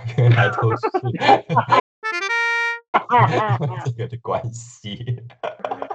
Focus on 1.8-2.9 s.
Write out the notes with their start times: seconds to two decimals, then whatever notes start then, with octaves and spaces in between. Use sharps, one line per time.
2.04 A4
2.12 F4
2.21 G4
2.29 A#4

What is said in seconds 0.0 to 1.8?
原来都是